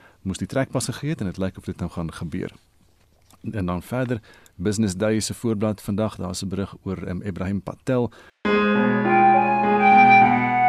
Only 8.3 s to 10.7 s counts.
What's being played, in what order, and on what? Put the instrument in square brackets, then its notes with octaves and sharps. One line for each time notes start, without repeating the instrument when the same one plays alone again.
[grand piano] G#3 [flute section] C5
[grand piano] B2 [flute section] C#5
[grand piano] F4 [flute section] G5
[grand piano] C#4 [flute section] G#5
[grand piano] G#3
[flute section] G5
[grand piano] B2
[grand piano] B2 [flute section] F#5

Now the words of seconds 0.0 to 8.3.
moes die trekpas gegee het en dit lyk of dit nou gaan gebeur. En dan verder Business Day se voorblad vandag daar's 'n berig oor um, Ibrahim Patel